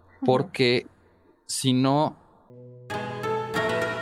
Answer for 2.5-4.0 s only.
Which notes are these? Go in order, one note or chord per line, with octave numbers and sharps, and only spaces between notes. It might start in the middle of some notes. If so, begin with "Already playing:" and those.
Already playing: B2
B2 G#3 G#4
A4
A#2 F#3 A3 A#4
B4
A#4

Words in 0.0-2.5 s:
porque si no,